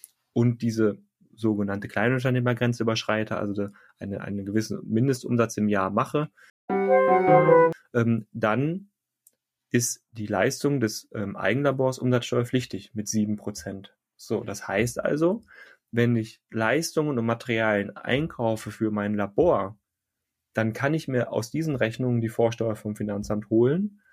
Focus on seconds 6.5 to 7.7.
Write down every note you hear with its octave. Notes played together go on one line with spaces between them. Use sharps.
G3 F#5
C5
F#3 F#5
D#3 C5
E3 B4